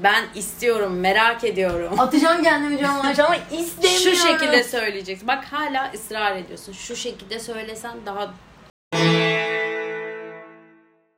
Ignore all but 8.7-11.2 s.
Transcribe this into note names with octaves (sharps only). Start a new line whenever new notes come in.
E3 A3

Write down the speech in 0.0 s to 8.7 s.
Ben istiyorum, merak ediyorum. Atacağım kendimi camdan ama istemiyorum. Şu şekilde söyleyeceksin. Bak hala ısrar ediyorsun. Şu şekilde söylesen daha